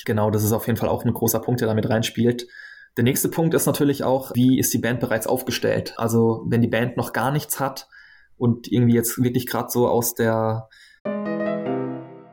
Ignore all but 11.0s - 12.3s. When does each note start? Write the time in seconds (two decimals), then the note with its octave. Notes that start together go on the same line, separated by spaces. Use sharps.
11.05 G#3 D5
11.25 E3 D#5
11.40 D#5
11.46 E3 E5
11.66 C3 F5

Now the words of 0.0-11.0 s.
Genau, das ist auf jeden Fall auch ein großer Punkt, der damit reinspielt. Der nächste Punkt ist natürlich auch, wie ist die Band bereits aufgestellt? Also wenn die Band noch gar nichts hat und irgendwie jetzt wirklich gerade so aus der